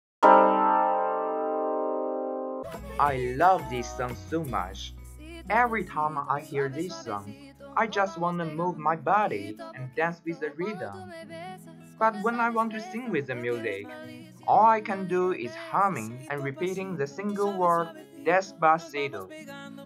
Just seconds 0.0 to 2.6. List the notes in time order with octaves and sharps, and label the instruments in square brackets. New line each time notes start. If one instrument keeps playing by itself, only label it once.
[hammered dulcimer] G3 C4 D#4 A4